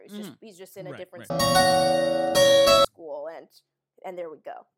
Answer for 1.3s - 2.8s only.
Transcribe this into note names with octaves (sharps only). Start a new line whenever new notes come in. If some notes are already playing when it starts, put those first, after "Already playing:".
Already playing: E2 C#3
A#5 C#6
F#5 A#5
A#4 C#5
C#5 E5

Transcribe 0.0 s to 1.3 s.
He's just he's just in a Right, different right.